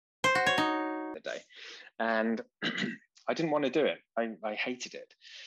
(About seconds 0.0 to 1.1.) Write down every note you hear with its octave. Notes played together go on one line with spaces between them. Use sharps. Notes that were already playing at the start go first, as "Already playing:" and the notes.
C5
F#4
C#5
D#4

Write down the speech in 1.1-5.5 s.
the day. And I didn't want to do it. I, I hated it.